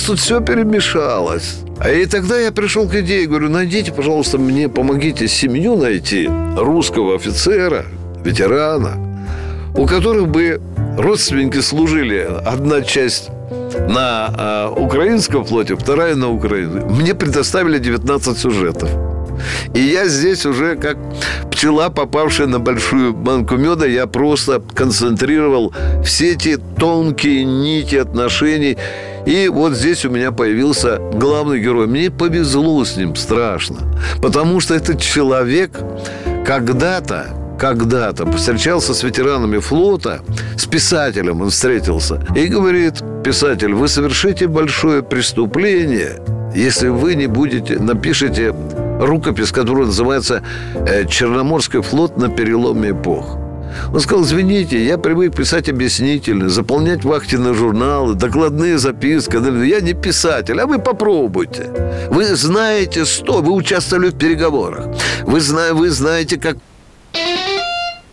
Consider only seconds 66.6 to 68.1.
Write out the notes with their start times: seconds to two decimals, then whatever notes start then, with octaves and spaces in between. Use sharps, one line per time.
67.15 E4
67.26 F4
67.36 F#4
67.47 G4
67.57 F5